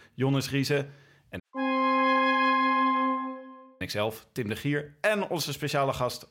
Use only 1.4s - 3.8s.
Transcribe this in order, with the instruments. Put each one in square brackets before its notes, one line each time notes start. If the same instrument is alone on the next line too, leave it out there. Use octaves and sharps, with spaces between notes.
[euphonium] C4 [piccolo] G#5 [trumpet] C6